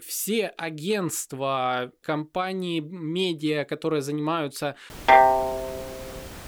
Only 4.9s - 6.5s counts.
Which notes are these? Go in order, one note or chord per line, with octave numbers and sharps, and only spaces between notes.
C3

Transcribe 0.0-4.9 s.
все агентства, компании, медиа, которые занимаются